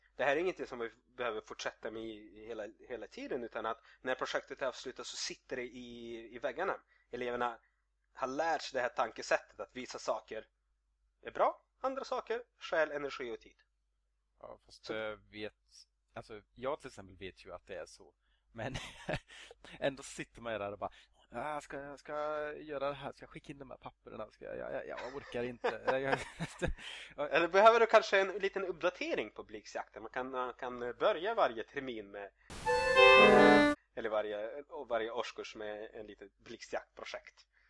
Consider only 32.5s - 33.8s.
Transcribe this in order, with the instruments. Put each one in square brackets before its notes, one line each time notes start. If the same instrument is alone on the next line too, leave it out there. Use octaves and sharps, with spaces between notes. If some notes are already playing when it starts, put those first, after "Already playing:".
[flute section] B4 C5 [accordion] A5
[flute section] G4 B4 [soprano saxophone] C5
[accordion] D3 G#3 B3
[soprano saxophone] D4